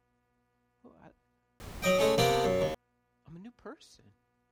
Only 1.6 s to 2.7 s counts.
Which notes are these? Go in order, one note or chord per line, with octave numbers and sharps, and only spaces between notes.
F#3 D#5 G5
G#3 A3 C#4
C3 A#3 B3 D4 G4
F#2
D#2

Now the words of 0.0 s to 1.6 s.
Well, I,